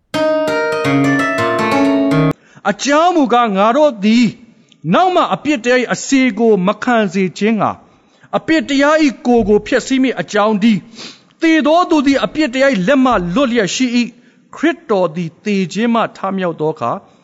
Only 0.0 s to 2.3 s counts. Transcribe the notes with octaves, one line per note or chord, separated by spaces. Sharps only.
D#4
A#4
D#5
C#3
D5
E5
A#2
A3
C#4
A#5
D#3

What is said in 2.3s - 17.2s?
အကြောင်းမူကားငါတို့သည်နောက်မှအပြစ်တရား၏အစီကိုမခံစေခြင်းငါအပြစ်တရားဤကိုကိုဖျက်ဆီးမိအကြောင်းဒီတေတော်သူသည်အပြစ်တရားလက်မှလွတ်လျက်ရှိ၏ခရစ်တော်သည်တေခြင်းမှထမြောက်သောအခါ